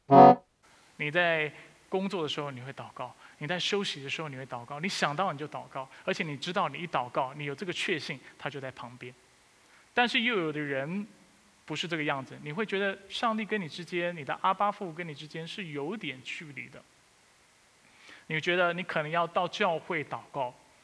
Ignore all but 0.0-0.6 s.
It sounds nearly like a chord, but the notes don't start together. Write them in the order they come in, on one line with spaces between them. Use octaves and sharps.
C#3 F#3 B3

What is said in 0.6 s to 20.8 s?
你在工作的时候，你会祷告；你在休息的时候，你会祷告。你想到你就祷告，而且你知道你一祷告，你有这个确信，他就在旁边。但是又有的人不是这个样子，你会觉得上帝跟你之间，你的阿巴父跟你之间是有点距离的。你觉得你可能要到教会祷告，